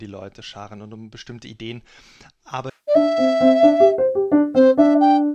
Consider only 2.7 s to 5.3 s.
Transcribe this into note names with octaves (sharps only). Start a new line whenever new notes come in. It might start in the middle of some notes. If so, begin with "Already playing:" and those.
D5
D4 E5
C4
C4
D4
G4
C5
G4
D4
C4 C5
D4 E5
G5